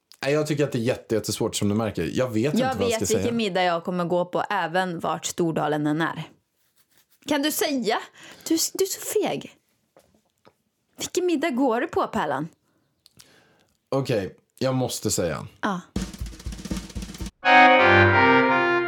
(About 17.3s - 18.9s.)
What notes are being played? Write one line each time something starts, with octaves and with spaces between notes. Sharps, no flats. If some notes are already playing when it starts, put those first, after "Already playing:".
C4 D#4 C#5 F#5 G#5
G2 F4 G4
C3 A#4
F4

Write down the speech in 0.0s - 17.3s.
Nej, jag tycker att det är jätte, jättesvårt som du märker. Jag vet Jag inte vad jag ska vet säga. vilken middag jag kommer gå på, även vart Stordalen än är. Kan du säga? Du, du är så feg. Vilken middag går du på, Pärlan? Okej, jag måste säga. Ja,